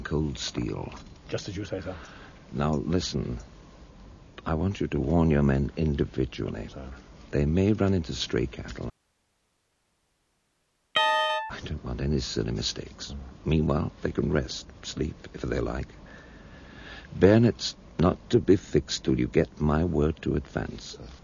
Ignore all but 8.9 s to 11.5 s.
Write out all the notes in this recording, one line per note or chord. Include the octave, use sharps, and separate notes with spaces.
D#5 A5